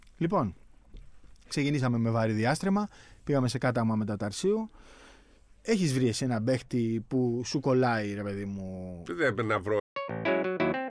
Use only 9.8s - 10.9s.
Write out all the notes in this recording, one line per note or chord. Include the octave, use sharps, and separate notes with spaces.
C#5
A1
F#3 G#3 C#4 E4
F#3
D#2 F#3 E4
C4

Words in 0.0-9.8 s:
Λοιπόν, ξεκινήσαμε με βάρη διάστρεμα. Πήγαμε σε κάταγμα μεταταρσίου. Έχεις βρει εσύ ένα παίχτη που σου κολλάει, ρε παιδί μου; Δεν πρέπει να βρω